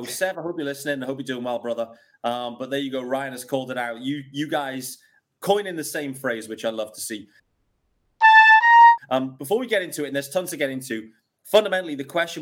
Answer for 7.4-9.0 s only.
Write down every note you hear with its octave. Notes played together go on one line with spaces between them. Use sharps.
A5
A#5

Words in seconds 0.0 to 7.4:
Sev, I hope you're listening. I hope you're doing well, brother. Um, but there you go. Ryan has called it out. You, you guys coining the same phrase, which I love to see.